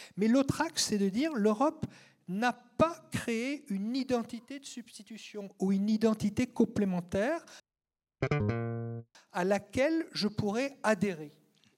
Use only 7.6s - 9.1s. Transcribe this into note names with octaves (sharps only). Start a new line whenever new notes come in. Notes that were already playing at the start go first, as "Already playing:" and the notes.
C3
D3
G#2
A#2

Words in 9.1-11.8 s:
à laquelle je pourrais adhérer.